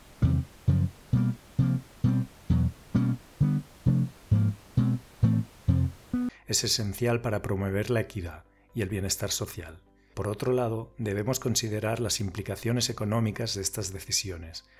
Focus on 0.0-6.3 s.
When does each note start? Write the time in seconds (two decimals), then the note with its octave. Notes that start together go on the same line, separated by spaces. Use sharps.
0.22 E2 C3 D#3 G3
0.68 F#2 C#3 F3
1.13 B2 G3 A#3
1.59 C3 F3 A#3
2.04 B2 G3 C4
2.50 E2 B2 F#3
2.95 B2 G3 A#3 C#4
3.41 D3 G3 B3
3.86 C3 F3 A3 D4
4.31 G#2 F3 A#3
4.77 B2 G#3 C4
5.23 A2 E3 A3 C4
5.68 F2 C3 F3
6.14 B3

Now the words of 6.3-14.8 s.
es esencial para promover la equidad y el bienestar social. Por otro lado, debemos considerar las implicaciones económicas de estas decisiones,